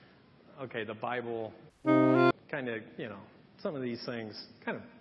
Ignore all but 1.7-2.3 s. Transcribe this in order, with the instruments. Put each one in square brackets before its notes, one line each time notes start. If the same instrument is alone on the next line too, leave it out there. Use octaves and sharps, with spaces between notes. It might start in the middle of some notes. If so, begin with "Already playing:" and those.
[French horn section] C3 [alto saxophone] D#4
[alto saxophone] F4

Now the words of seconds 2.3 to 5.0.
kind of, you know, some of these things kind of